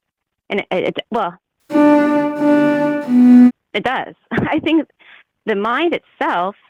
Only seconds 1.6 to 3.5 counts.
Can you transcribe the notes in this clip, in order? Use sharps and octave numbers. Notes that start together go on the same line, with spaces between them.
D4
D4
B3